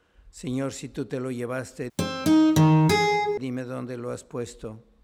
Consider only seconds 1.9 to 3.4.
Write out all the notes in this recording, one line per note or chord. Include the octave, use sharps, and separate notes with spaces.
C4
D#4
D#3
G#4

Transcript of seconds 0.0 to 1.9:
Señor, si tú te lo llevaste,